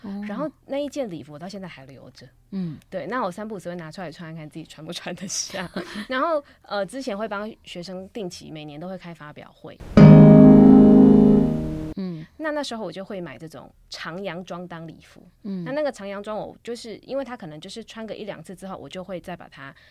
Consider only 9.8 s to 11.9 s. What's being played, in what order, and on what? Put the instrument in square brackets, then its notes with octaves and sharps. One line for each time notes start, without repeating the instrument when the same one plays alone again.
[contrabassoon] D#2 [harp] D#3 G3 D5 [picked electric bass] G#3 [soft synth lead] C4